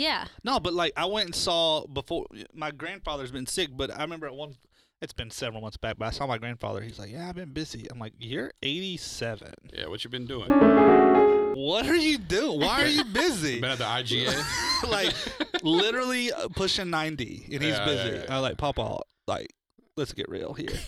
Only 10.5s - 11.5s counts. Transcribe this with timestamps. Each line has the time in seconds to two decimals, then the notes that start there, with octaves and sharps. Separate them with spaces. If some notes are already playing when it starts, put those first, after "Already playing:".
Already playing: C#4 D4
10.61 A3
10.77 G#4
10.88 F#4
11.15 G#4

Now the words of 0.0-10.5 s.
yeah, No, but like I went and saw before my grandfather's been sick, but I remember at one it's been several months back, but I saw my grandfather. He's like, "Yeah, I've been busy." I'm like, "You're 87. Yeah, what you been doing?